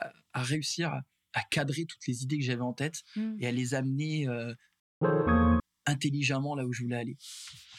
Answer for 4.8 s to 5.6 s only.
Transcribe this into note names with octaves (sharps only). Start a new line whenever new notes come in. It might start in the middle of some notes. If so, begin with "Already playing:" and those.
D#3 F3 G#4 A4 C5 C#5
E2 A#3 C#6 D#6 G#6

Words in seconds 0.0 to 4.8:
à, réussir à, cadrer toutes les idées que j'avais en tête mm. et à les amener euh,